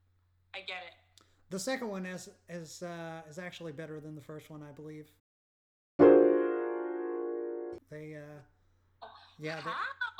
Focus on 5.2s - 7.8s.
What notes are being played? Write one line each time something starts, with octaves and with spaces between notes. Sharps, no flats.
D4 F4 F#4 G#4 A#4 C5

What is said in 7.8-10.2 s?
They uh, yeah